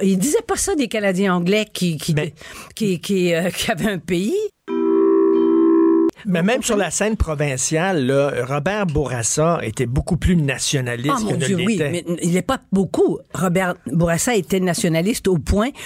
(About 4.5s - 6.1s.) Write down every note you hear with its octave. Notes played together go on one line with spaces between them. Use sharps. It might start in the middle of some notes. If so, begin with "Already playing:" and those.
B3 E4 G4
B3 E4